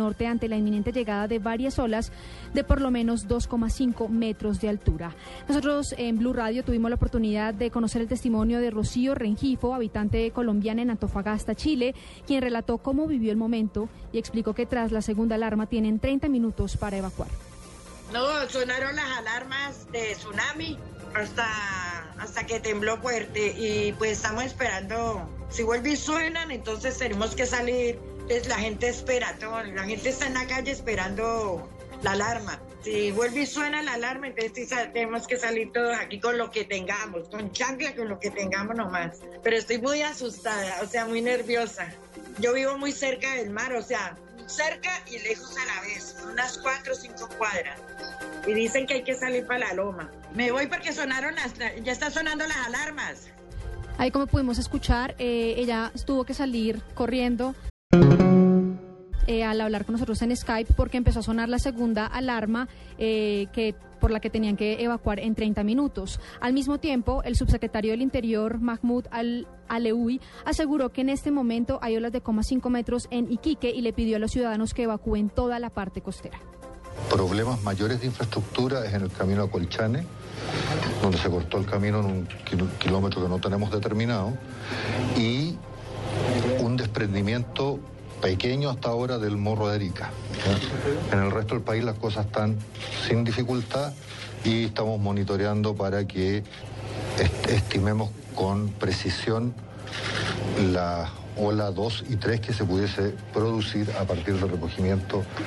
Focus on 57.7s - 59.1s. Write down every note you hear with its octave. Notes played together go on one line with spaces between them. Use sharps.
F3
C#3
F3
F#3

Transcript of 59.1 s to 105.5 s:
eh, al hablar con nosotros en Skype porque empezó a sonar la segunda alarma eh, que por la que tenían que evacuar en 30 minutos. Al mismo tiempo, el subsecretario del Interior, Mahmoud Al Aleui, aseguró que en este momento hay olas de 0,5 metros en Iquique y le pidió a los ciudadanos que evacúen toda la parte costera. Problemas mayores de infraestructura es en el camino a Colchane, donde se cortó el camino en un kil- kilómetro que no tenemos determinado, y un desprendimiento pequeño hasta ahora del morro de Arica. En el resto del país las cosas están sin dificultad y estamos monitoreando para que est- estimemos con precisión la ola 2 y 3 que se pudiese producir a partir del recogimiento